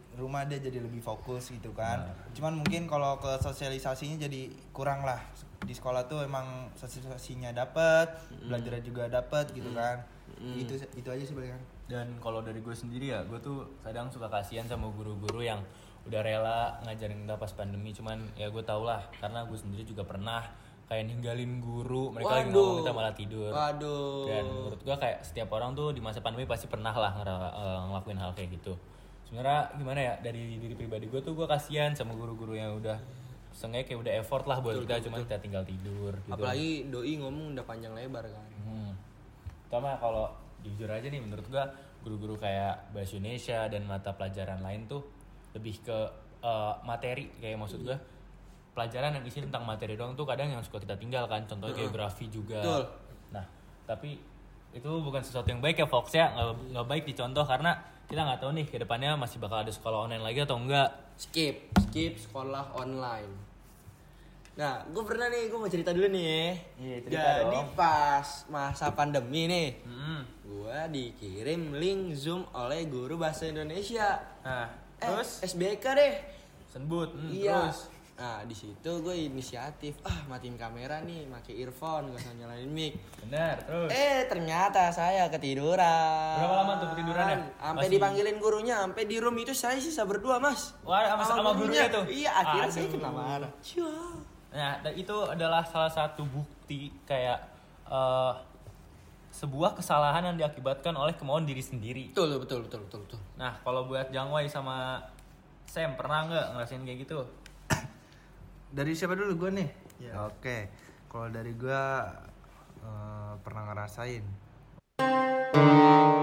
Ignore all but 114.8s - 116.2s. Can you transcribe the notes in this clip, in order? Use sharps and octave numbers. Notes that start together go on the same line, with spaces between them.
C4
D3 D#3